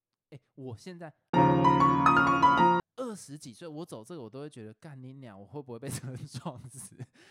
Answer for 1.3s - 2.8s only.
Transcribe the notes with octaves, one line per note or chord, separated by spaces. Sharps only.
D#2 C#3 F3 A#5
B5
C#6
D#6
F6
C#6
B5
F3 A#5